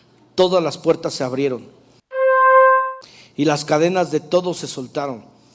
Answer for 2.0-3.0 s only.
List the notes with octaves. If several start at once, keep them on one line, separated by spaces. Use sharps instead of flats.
C5